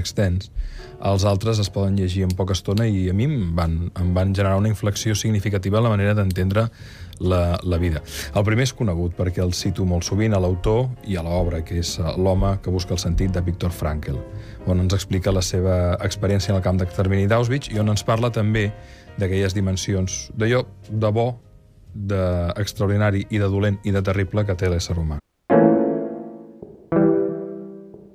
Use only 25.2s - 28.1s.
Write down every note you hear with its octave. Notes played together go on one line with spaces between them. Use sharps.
E3 A3 A#3 C#4 F4
E3 G3